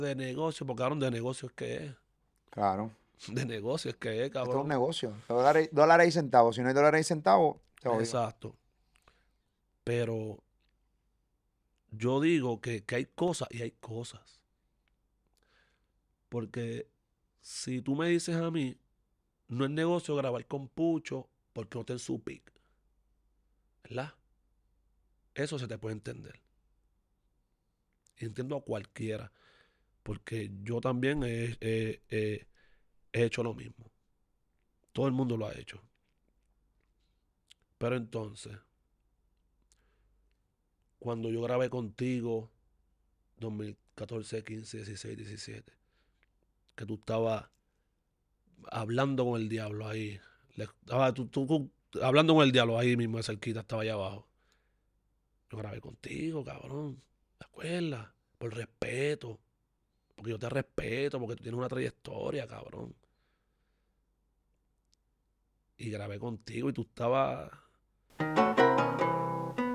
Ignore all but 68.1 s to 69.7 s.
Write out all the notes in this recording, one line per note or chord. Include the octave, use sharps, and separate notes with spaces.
D#3
E2 A2 A3 F#4 A4 F#5
C3 C4 E4 A#4 F#5 B5
B2 D#3 C#4 D#5
C2 E3
B3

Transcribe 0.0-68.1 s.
de negocio, porque cabrón, de negocio es que es. Claro. De negocio es que es, Esto es un cabrón. negocio. Dólares, dólares y centavos. Si no hay dólares y centavos, te jodió. Exacto. Pero yo digo que, que hay cosas y hay cosas. Porque si tú me dices a mí, no es negocio grabar con Pucho porque no está en su pick. ¿Verdad? Eso se te puede entender. Entiendo a cualquiera. Porque yo también he hecho lo mismo. Todo el mundo lo ha hecho. Pero entonces, cuando yo grabé contigo, 2014, 15, 16, 17, que tú estabas hablando con el diablo ahí, le- estaba tú, tú hablando con el diablo ahí mismo, cerquita, estaba allá abajo. Yo grabé contigo, cabrón. ¿Te acuerdas? Por respeto. Porque yo te respeto, porque tú tienes una trayectoria, cabrón. Y grabé contigo y tú estabas.